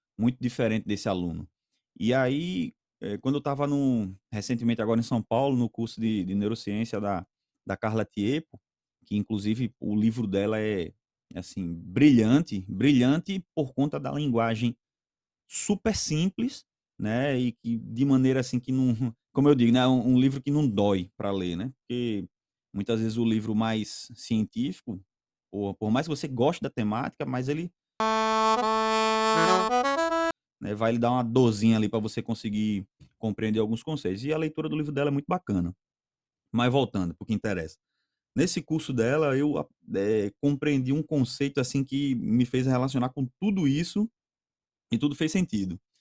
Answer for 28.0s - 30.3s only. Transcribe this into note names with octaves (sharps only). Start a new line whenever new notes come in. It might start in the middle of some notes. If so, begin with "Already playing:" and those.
Already playing: A3
B3
A3
E3
F#3
A3
B3
C#4
E4
E4